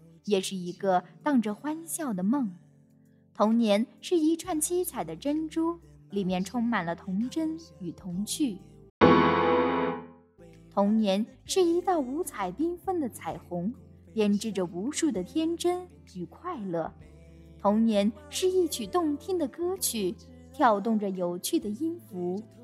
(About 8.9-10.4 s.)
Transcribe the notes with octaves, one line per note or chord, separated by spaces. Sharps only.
F2 E3 G#3 B3 C#6